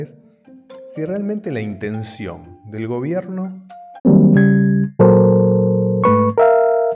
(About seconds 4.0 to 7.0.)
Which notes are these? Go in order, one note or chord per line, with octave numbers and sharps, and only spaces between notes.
D#3 F#3 G3 A#3 C4
C#3 G3 G#6
A#2 F#3 A4 A#4 C5
G#2 A3 B4 C#6
A#4 E5 F5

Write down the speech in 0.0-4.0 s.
es si realmente la intención del gobierno